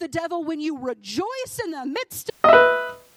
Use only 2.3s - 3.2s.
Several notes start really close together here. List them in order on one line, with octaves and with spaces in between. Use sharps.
D#5 E5 B4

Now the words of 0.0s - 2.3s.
the devil when you rejoice in the midst